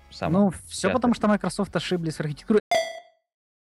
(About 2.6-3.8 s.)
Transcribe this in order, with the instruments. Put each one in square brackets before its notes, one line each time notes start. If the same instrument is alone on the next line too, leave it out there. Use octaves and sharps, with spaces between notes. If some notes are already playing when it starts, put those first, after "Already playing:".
[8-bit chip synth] E5 F5